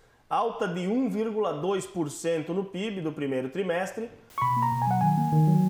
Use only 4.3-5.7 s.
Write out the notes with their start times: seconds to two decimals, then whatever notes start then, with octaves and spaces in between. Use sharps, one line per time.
4.38 C#6
4.42 B2 B5
4.57 A#3
4.62 A#5
4.72 B2
4.82 G#5
4.87 F#3 F#5
5.01 D#3 G#5
5.18 A#3
5.32 D#3
5.48 F#3